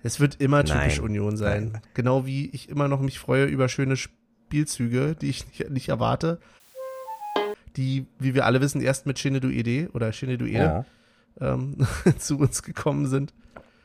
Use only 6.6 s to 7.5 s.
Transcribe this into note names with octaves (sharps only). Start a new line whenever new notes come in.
C5
A5
G#5
G#3